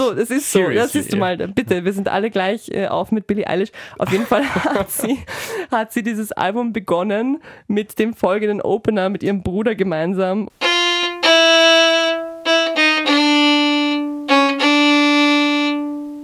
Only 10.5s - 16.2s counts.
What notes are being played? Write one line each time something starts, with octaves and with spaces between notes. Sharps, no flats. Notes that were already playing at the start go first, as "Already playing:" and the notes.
F4
E4
E4
D#4
D4
C#4
D4